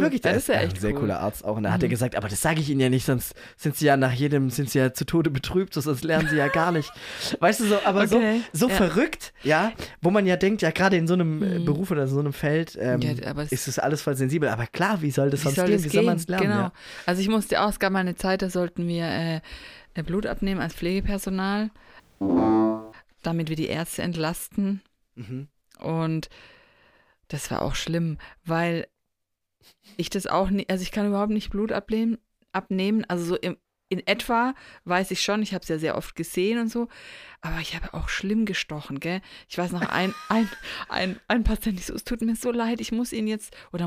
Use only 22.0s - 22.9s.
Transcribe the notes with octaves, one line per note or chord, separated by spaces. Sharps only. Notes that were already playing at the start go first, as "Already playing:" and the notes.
G2
F2
A2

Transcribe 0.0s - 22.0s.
wirklich. Der Das ist ja ein echt sehr cool. cooler Arzt auch. Und da hat er gesagt, aber das sage ich Ihnen ja nicht, sonst sind Sie ja nach jedem, sind Sie ja zu Tode betrübt, so, sonst lernen Sie ja gar nicht. Weißt du, so, aber Okay, so, so ja. verrückt, ja, wo man ja denkt, ja, gerade in so einem äh, Mhm. Beruf oder so einem Feld ähm, Ja, es- ist es alles voll sensibel. Aber klar, wie soll das Wie sonst soll gehen? das Wie soll gehen? man es lernen? Genau. Also ich musste auch, es gab mal eine Zeit, da sollten wir äh, Blut abnehmen als Pflegepersonal,